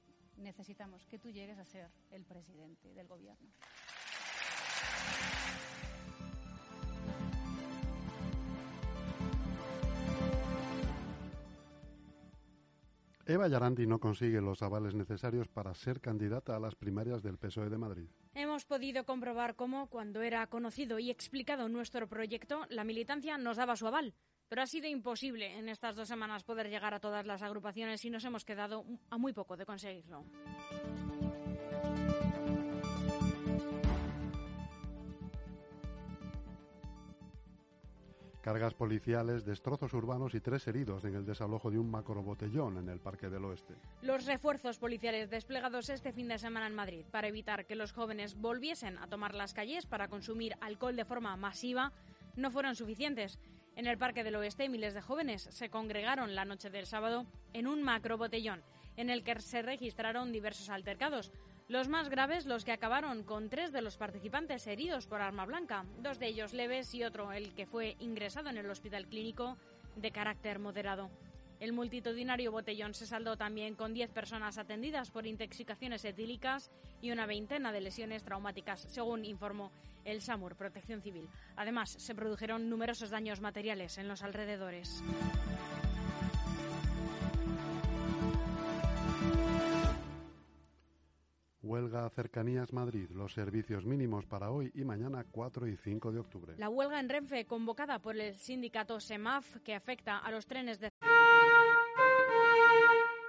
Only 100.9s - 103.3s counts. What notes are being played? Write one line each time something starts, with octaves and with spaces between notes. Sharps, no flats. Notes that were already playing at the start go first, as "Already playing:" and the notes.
A#4
C5
A#4